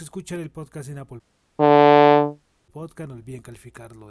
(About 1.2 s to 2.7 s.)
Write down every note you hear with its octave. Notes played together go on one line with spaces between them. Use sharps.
D3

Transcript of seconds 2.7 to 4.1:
Podcast, no olviden calificarlo